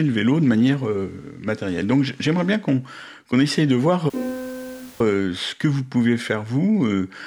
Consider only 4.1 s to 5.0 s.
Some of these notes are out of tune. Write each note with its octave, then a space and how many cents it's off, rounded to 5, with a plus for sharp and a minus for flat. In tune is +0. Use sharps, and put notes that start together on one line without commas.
C4 -35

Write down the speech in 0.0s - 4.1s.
le vélo de manière Donc j'aimerais bien qu'on essaye de voir